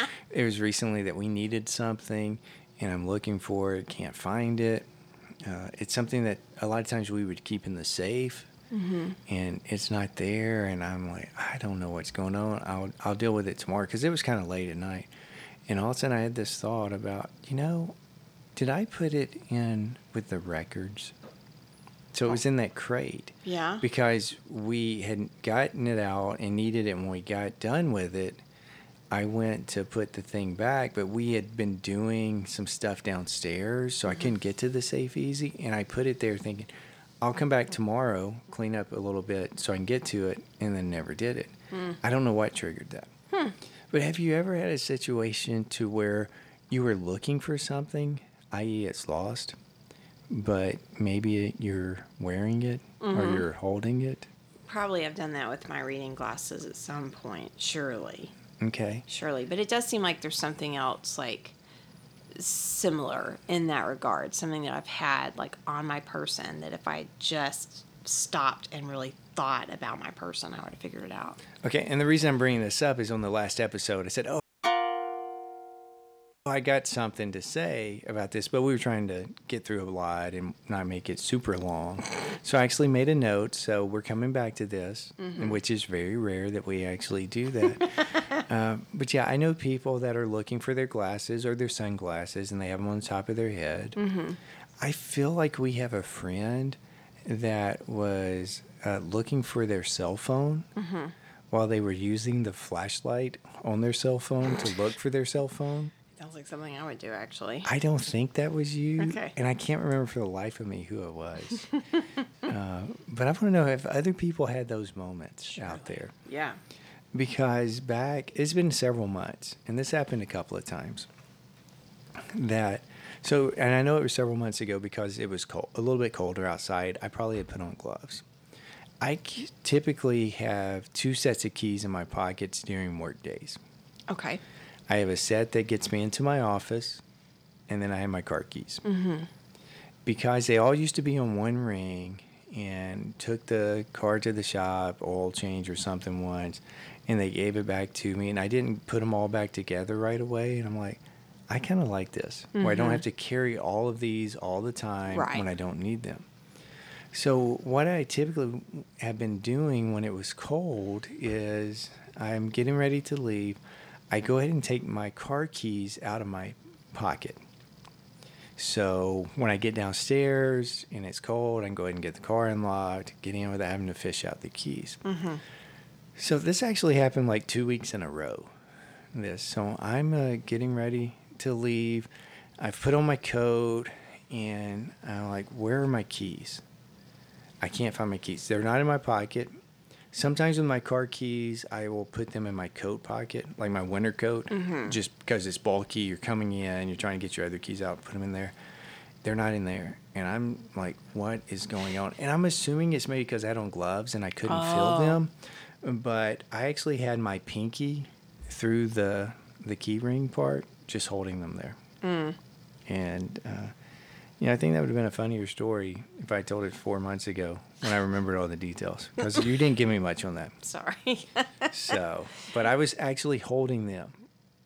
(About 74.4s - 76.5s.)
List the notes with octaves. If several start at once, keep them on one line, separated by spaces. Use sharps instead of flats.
F4 A#4 F#5 D6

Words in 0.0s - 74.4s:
it was recently that we needed something, and I'm looking for it, can't find it. Uh, it's something that a lot of times we would keep in the safe, and it's not there, and I'm like, I don't know what's going on. I'll I'll deal with it tomorrow because it was kind of late at night, and all of a sudden I had this thought about, you know, did I put it in with the records? So it was in that crate. Yeah. because we had gotten it out and needed it when we got done with it i went to put the thing back but we had been doing some stuff downstairs so i mm-hmm. couldn't get to the safe easy and i put it there thinking i'll come back tomorrow clean up a little bit so i can get to it and then never did it. Hmm. I don't know what triggered that. Hmm. But have you ever had a situation to where you were looking for something i.e it's lost but maybe you're wearing it or mm-hmm. you're holding it Probably I've done that with my reading glasses at some point. Surely. Okay. Surely. But it does seem like there's something else like similar in that regard. Something that I've had like on my person that if I just stopped and really thought about my person, I would have figured it out. Okay. And the reason I'm bringing this up is on the last episode, I said, Oh,